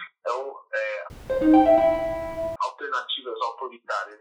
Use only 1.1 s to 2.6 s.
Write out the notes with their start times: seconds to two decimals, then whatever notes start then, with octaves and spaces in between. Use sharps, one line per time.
1.30 C5
1.42 D#4
1.54 G5
1.66 E5
1.78 E4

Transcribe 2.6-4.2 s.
alternativas autoritárias